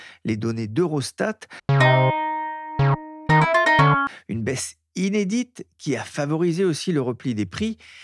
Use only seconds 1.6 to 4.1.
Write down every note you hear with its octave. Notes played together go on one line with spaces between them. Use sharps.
C#3
C3 D#4
C#3
D#3 D#4
E4
F4
D#4
D3 C#4